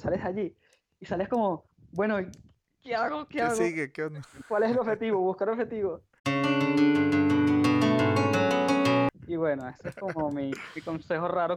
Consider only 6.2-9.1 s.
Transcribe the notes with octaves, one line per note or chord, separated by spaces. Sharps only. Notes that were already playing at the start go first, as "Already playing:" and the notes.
C#3
D4
D3
D3
G2
G2
B2
B3
B2
A3
G#2
C#4
F#3
B3
C#4
B2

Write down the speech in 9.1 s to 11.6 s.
Y bueno, ese es como mi, mi consejo raro